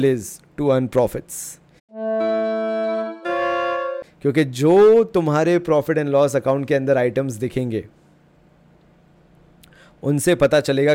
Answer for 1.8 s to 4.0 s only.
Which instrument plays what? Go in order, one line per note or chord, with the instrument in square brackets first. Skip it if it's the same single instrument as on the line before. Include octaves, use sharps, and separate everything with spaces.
[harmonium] A3
[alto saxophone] E4
[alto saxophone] F4 [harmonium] C5 C#5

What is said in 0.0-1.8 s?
is to earn profits